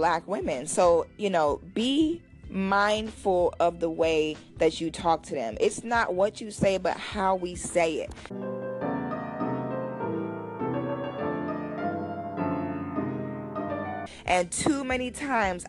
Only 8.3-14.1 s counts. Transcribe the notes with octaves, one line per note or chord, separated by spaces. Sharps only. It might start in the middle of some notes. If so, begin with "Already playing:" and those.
Already playing: B2 G3
C5
C5
E2 C#3 F#3 A3 D5
D#5
C3 D#3 F#3 A3 D#5
C5
A2 E3 G3 A#4
E2 C3 E3 A4
C#5
C#5
C#5
F2 D3 F3 A3 D5
D#5
G2 E3 G#3 F5
F#2 D3 F3 A3 E5
C3 D#3 G#3 D#5
G2 D#3 G#3 D#5
D5
F#5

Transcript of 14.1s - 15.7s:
and too many times